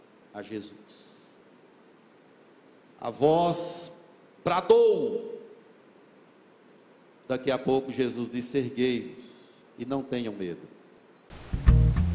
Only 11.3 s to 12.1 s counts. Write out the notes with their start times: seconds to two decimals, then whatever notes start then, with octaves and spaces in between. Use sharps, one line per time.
11.53 C#3
11.66 A#1 D#3
11.96 E2 F3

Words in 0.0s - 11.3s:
a Jesus. A voz bradou. Daqui a pouco Jesus disse: Erguei-vos e não tenham medo.